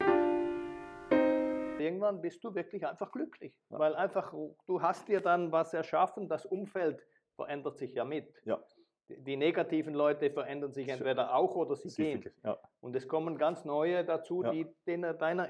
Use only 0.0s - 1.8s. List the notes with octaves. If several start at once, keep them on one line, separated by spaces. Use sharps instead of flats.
G4
D4 F4
C4 D#4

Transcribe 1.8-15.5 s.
irgendwann bist du wirklich einfach glücklich. Weil einfach, du hast dir dann was erschaffen, das Umfeld verändert sich ja mit. Ja die negativen Leute verändern sich entweder auch oder sie gehen. Ja. Und es kommen ganz neue dazu, ja. die deiner